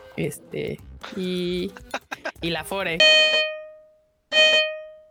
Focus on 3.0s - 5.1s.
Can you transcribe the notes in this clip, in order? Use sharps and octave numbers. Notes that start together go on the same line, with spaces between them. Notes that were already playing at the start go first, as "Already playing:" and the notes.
Already playing: D#5
D#5